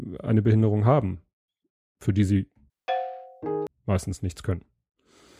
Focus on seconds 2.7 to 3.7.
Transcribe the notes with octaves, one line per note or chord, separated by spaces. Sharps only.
C5 F5 F#5
D#3 G#4